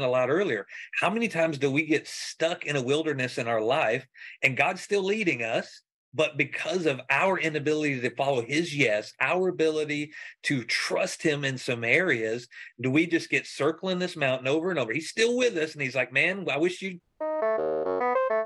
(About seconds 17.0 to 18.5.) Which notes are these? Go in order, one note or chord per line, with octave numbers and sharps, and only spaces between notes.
D#4
A3
D#2
F#2
B3
C5
A3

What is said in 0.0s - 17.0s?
a lot earlier. How many times do we get stuck in a wilderness in our life and God's still leading us? But because of our inability to follow his yes, our ability to trust him in some areas, do we just get circling this mountain over and over? He's still with us. And he's like, man, I wish you'd